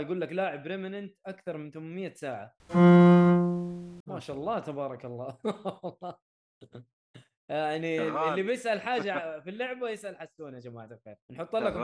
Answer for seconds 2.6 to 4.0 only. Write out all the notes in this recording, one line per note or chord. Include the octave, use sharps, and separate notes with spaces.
F3